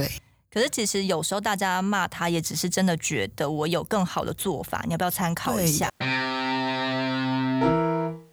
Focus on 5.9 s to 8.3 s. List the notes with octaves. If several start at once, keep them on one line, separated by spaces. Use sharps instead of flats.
C3
E3 E4 A#4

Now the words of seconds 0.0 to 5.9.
对可是其实有时候大家骂他，也只是真的觉得我有更好的做法，你要不要参考一下？